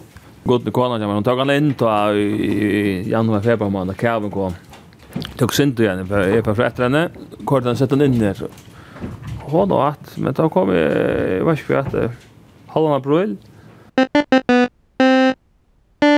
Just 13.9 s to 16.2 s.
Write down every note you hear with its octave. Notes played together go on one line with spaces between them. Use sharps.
C4
D4
C4
B3
C4
D4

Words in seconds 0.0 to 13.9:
gott med kvarna men hon tog han in då i januari februari månad kaven kom. Tog synd igen för är på rätt henne. Kort han sätter in där. Hon har att men då kom jag vad ska jag att halva april.